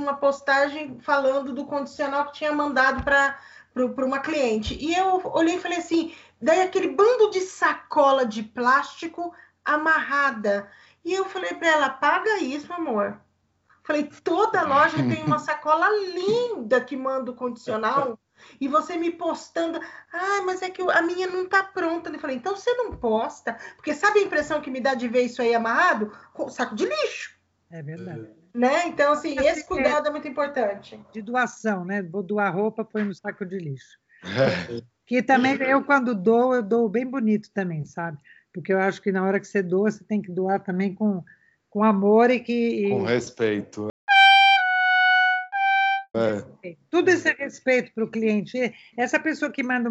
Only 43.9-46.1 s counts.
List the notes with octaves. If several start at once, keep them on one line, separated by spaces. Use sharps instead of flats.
G5
F#5
G5